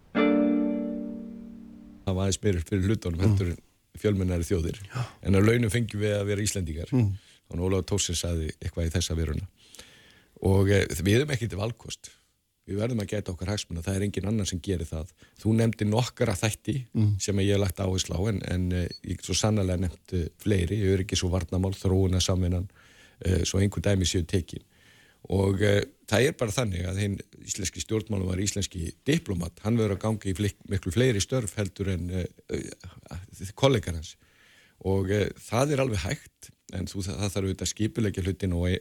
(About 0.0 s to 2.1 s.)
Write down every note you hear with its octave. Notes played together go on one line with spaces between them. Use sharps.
G3 A#3 D4 A4 D5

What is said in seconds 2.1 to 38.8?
hafa aðeins meira fyrir hlutunum mm. heldur fjölmennari þjóðir Já. en á launum fengjum við að vera Íslendingar mm og Óláður Tórsins saði eitthvað í þessa veruna og e, við erum ekkert valkost. Við verðum að geta okkar hagsmuna, það er engin annan sem gerir það. Þú nefndi nokkara þætti mm. sem ég hef lagt áherslu á en, en e, ég svo sannlega nefndi fleiri. Ég er ekki svo varnamál, þróuna saminan e, svo einhver dæmi séu tekin. Og það er bara þannig að hinn íslenski stjórnmálum var íslenski diplomat, hann verður að gangi í flik, miklu fleiri störf heldur en kollegar hans. Og það er alveg hægt en þú, það þarf auðvitað að skipilegja hlutin og,